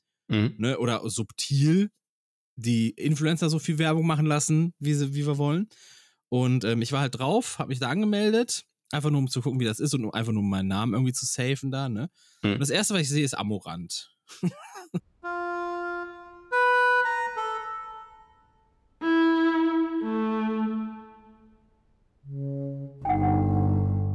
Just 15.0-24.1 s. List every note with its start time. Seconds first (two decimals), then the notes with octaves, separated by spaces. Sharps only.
15.24 F4
16.52 B4
17.05 A#5
17.37 A4
19.03 E4
20.03 A3
22.23 C#3
23.05 G1 D#4 F#5 G5